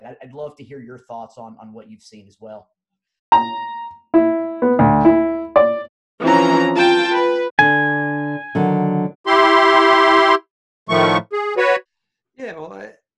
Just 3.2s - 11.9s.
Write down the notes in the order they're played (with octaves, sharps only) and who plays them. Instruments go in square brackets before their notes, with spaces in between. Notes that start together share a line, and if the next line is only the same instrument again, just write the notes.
[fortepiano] A#5
E4
B3
D2
E4
D5
[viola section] E3 F3 C4 C#4 A#5
F4 G5 A5
B4
[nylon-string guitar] D3 D4 [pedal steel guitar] G#5
[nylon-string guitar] D3 D#3 F#3
[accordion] E4 G4 C6
A2 D#3 F3 A3 C#6
G#4
F#4 B4 C#5